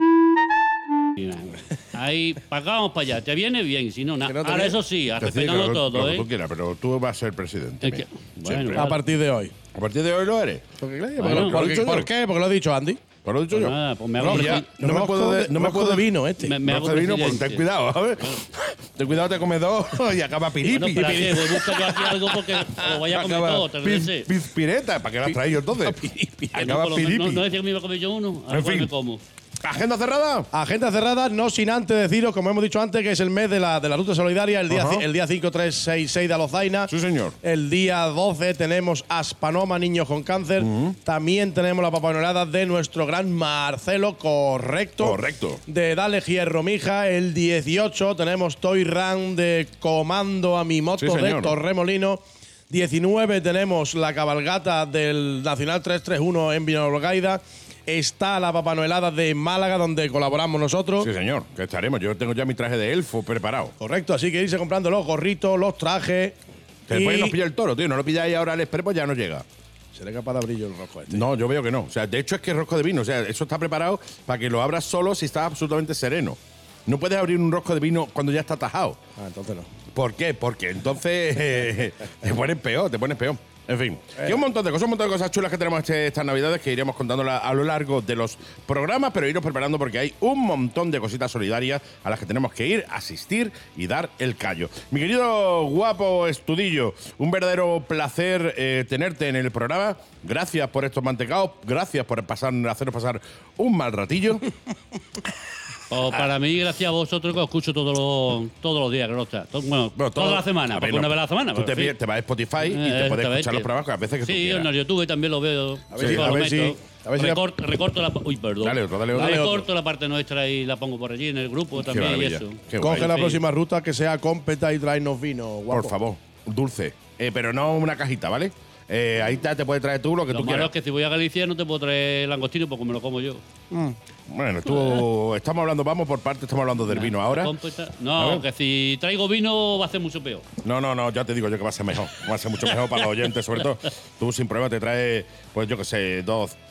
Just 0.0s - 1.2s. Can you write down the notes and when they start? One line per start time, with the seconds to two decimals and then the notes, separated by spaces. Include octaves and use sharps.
0.01 E4
0.36 A#5
0.50 A5
0.87 D4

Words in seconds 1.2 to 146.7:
ni nada. Ahí pagamos para allá. ¿Te viene bien? Si no, nada. No Ahora, eso sí, respetando todo, lo que ¿eh? tú quieras, pero tú vas a ser presidente. Es que- mira. bueno. A partir de hoy. A partir de hoy lo eres. Porque, Bueno, porque- ¿Por qué? Porque lo ha dicho Andy. Pues lo he dicho Pues yo. nada, pues me hago No, presi- ya, no me puedo de- de, no me de vino este. Me- me no hago te vino, pues ten cuidado, ¿sabes? Ten cuidado, te comes dos y acaba piripi. Bueno, que voy a yo aquí algo porque o voy a comer todo, te pis- sé. pispireta, ¿para qué la traído entonces? Acaba piripi. no, no decía que me iba a comer yo uno. Ahora En fin. me como. ¿Agenda cerrada? Agenda cerrada, no sin antes deciros, como hemos dicho antes, que es el mes de la, de la ruta solidaria, el día, Ajá. el día 5, 3, 6, 6 de Alozaina. Sí, señor. El día 12 tenemos Aspanoma, niños con cáncer. También tenemos la papanolada de nuestro gran Marcelo, correcto. Correcto. De Dale Hierro Mija. El 18 tenemos Toy Run de Comando a mi moto Sí, de. Torremolino. 19 tenemos la cabalgata del Nacional 331 en Vinalolgaida. Está la papanoelada de Málaga, donde colaboramos nosotros. Sí, señor, que estaremos. Yo tengo ya mi traje de elfo preparado. Correcto, así que irse comprando los gorritos, los trajes. Que después y- nos pilla el toro, tío. No lo pilláis ahora al express, pues ya no llega. Seré capaz de abrir el rojo este. No, yo veo que no. O sea, de hecho es que es rosco de vino. O sea, eso está preparado para que lo abras solo si estás absolutamente sereno. no puedes abrir un rosco de vino cuando ya está tajado. Ah, entonces no. ¿Por qué? Porque entonces eh, te pones peor, te pones peor. En fin, que un montón de cosas, un montón de cosas chulas que tenemos este- estas navidades que iremos contándolas a lo largo de los programas, pero irnos preparando porque hay un montón de cositas solidarias a las que tenemos que ir, asistir y dar el callo. Mi querido guapo estudillo, un verdadero placer eh, tenerte en el programa. Gracias por estos mantecados, gracias por pasar, hacernos pasar un mal ratillo. O para mí, gracias a vosotros que os escucho todos los, todos los días, que no está. Todo- bueno, Bueno, todo- toda la semana, ver, porque una no, vez a la semana. Tú te, pi- te vas a Spotify y te Eh, puedes escuchar los programas a veces que tú Sí, quieras. en el YouTube también lo veo. A ver sí, si- a lo ver si- meto. a ver si- Recort- recorto la. Uy, perdón. Dale otro, dale otro. Dale recorto otro. la parte nuestra y la pongo por allí en el grupo Qué también y eso. qué Coge guay. la Sí. próxima ruta que sea cómpeta y traernos vino, guapo. Por favor, dulce. Eh, pero no una cajita, ¿vale? Eh, ahí te, te puedes traer tú lo que Lo tú malo quieras. es que si voy a Galicia no te puedo traer langostino porque me lo como yo. Bueno, tú estamos hablando, vamos por parte, estamos hablando del vino ahora. No, que si traigo vino va a ser mucho peor. No, no, no, ya te digo yo que va a ser mejor. Va a ser mucho mejor para los oyentes, sobre todo. Tú sin problema te traes, pues yo qué sé, dos,